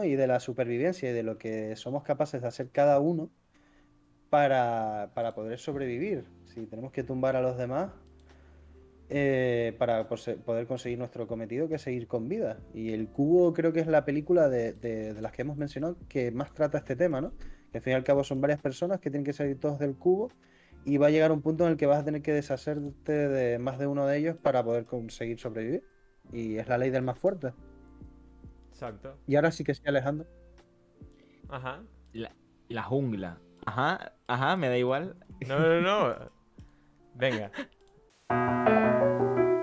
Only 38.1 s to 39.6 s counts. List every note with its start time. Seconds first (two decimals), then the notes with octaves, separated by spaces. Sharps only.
38.30 B2 F5
38.48 B2 F5
38.66 A3 E5
38.77 E5
38.83 B2 D#5
39.01 B2 C#5
39.19 B2 G4
39.37 E4 F#4